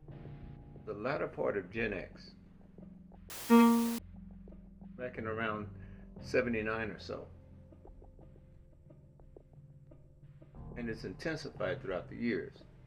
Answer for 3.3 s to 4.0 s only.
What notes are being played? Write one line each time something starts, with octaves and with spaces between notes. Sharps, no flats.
A#3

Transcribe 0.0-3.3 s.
the latter part of Gen X,